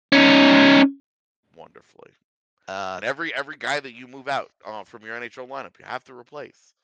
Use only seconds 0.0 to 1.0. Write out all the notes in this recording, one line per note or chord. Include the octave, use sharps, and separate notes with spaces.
C#4 D#4